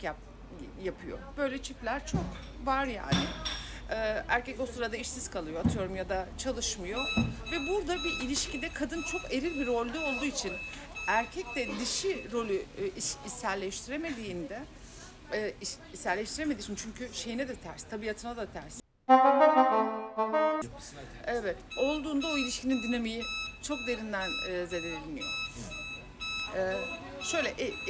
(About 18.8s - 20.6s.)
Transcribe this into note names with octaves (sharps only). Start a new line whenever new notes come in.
C4
C#4
D#4
C4
A3
A3
D#4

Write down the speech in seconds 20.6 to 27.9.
Yapısına ters. Evet, olduğunda o ilişkinin dinamiği çok derinden e, zedeleniyor. Ee, şöyle e-